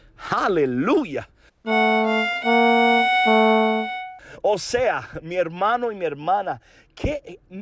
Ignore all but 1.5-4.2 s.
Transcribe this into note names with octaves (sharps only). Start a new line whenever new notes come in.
A3 F#5
F5
A#3 F#5
A3